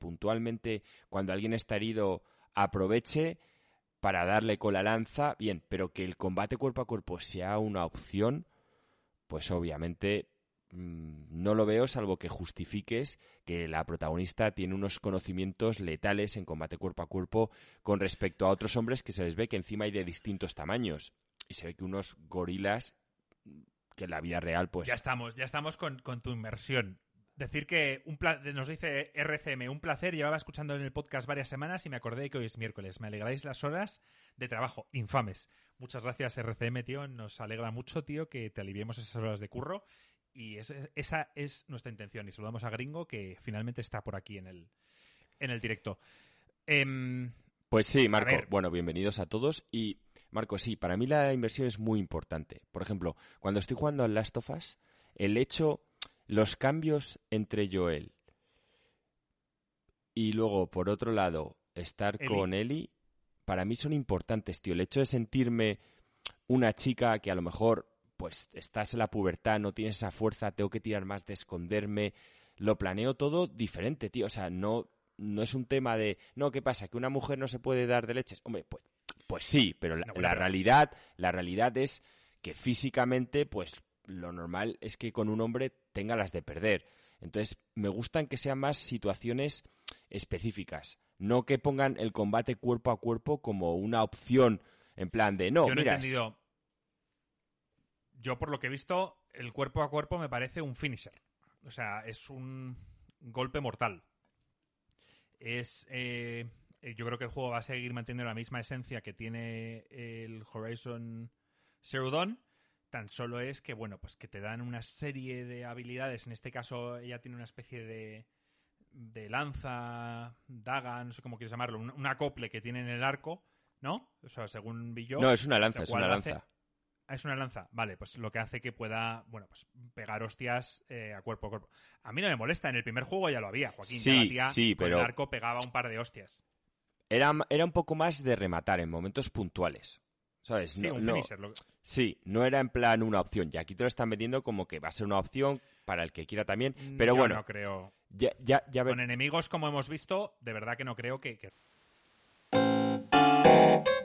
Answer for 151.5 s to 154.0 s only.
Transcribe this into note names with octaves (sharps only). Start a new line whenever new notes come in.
A1 C5
D3 C#4 D4 F4 A4
D#3 E3 F#3 G#3 A3 C4
C5 C#5